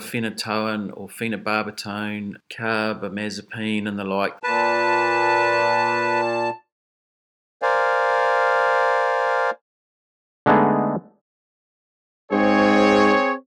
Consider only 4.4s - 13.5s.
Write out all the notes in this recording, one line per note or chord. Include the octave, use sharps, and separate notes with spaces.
A#2 B4 A5
A#4 C5 D5 F5 G#5
D3 G#3 A3 B3 D#4 G#4
G#2 C4 G#4 C#5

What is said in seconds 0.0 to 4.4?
phenytoin or phenobarbital, carbamazepine, and the like,